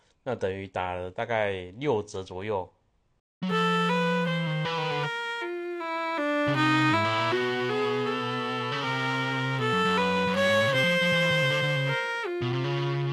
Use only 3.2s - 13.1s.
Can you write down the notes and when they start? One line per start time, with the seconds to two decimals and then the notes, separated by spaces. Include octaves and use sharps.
3.43 F#3
3.51 F3 A4
3.89 B4
4.27 E3 C5
4.47 D#3
4.65 E3 B4
4.78 D#3
4.91 D3
5.03 A#4
5.41 F4
5.80 E4
6.17 D4
6.47 C#3
6.55 C3 D#4
6.91 G#2 E4
7.04 A2
7.18 A#2
7.31 B2 F#4
7.69 G#4
8.07 A4
8.72 C#3
8.84 C3 A#4
9.60 B2 A4
9.73 F#2
9.85 F#2
9.97 B4
10.27 F#2
10.36 G2 C#5
10.49 G#2
10.61 A2
10.67 C#3
10.74 C3 C5
10.83 F3
11.02 F3
11.12 E3
11.31 D#3
11.42 C#3
11.50 D3
11.63 D3
11.76 C#3
11.89 A#4
12.27 F4
12.42 B2
12.53 C3
12.64 C#3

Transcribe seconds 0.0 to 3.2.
那等于打了大概六折左右，